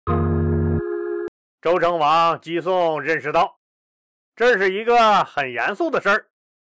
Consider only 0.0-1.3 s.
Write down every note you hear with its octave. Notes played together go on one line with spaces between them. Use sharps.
F2 D#3 A#3 F4 G#4